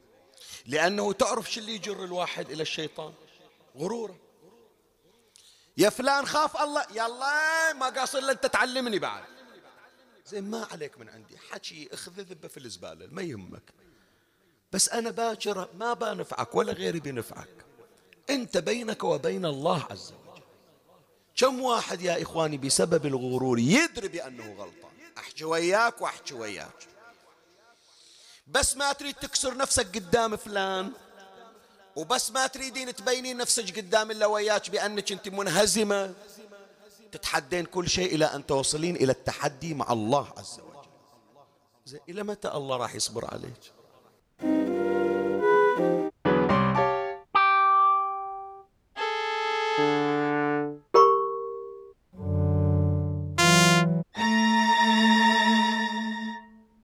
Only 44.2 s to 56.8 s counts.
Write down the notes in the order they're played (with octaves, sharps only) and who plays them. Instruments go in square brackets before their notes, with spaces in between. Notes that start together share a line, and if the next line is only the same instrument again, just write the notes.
[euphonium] G2 [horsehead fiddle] C4 D#4
[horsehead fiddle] F4 A#4
[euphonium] G#4 [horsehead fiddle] B4
[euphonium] F3 [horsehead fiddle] D#4 G4
[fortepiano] E2 D3 F#3 B3 G#4 B4
C2 G3 C#5 C6 D6
G4 C#5 F5 A5 D6
[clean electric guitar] G4
[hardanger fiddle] G#4 A4
[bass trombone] D3
[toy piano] G4 A#4 B5 C#6
[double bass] F#2 D3
[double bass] E3 F#3 [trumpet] F4
[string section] A3 A#5 A6 A#6